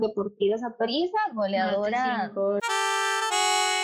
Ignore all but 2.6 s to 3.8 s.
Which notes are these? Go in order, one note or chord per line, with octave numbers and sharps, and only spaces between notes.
A#4
G4 A4
A4
F#4 G#4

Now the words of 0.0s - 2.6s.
el Deportivo Saprissa, goleadora